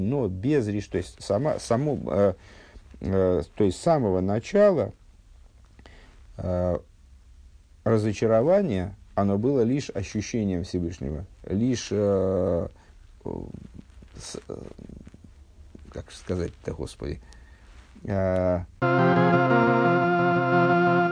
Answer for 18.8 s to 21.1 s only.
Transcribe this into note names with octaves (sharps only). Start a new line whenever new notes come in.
C3 F4
F3 G4
C3 G#4
C3 F4
A#3 F4
C3
F3
F3
C3
C3
F3
F3
C3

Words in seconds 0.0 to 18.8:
Но без риш, то есть сама, само, э, э, то есть самого начала э, разочарование, оно было лишь ощущением Всевышнего, лишь э, с, э, как сказать-то, Господи, э,